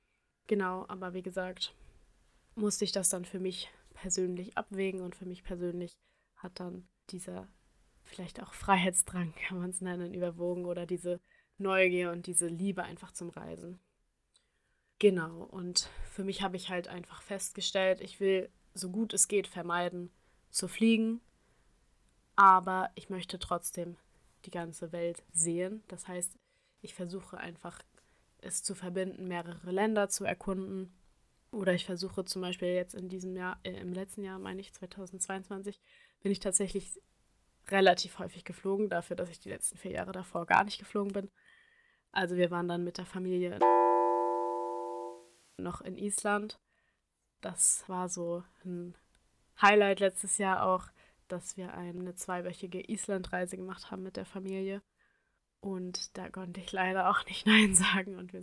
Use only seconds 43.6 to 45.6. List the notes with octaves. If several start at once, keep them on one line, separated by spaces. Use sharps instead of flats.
F4 B4 D5 G5 A5 B5